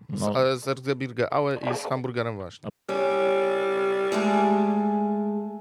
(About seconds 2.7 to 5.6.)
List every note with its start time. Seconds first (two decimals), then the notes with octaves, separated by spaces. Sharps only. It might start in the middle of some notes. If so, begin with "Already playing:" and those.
2.89 G3 C#4
4.12 G#3 A3 G#4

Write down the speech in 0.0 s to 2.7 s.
Z, No. z Aue i z Hamburgerem właśnie.